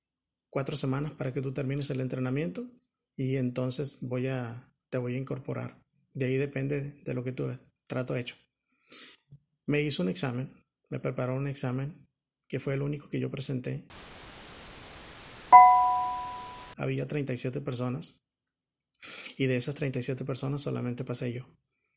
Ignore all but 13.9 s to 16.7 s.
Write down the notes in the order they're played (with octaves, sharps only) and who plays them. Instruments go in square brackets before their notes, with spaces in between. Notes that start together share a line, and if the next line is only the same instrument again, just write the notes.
[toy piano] F#5 [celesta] B5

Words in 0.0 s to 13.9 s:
cuatro semanas para que tú termines el entrenamiento y entonces voy a, te voy a incorporar. De ahí depende de lo que tú trato hecho. Me hizo un examen, me preparó un examen que fue el único que yo presenté.